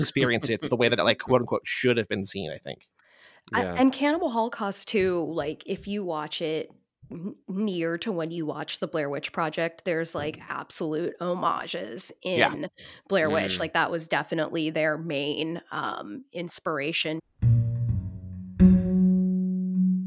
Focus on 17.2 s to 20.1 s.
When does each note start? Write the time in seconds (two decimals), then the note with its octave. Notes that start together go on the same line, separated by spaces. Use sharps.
17.42 A#2
17.89 F#2
18.60 F#3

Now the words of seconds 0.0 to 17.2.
experience it the way that it like quote unquote should have been seen. I think. Yeah. I, and Cannibal Holocaust too. Like if you watch it near to when you watch the Blair Witch Project, there's like absolute homages in yeah. Blair Witch. Mm. Like that was definitely their main um, inspiration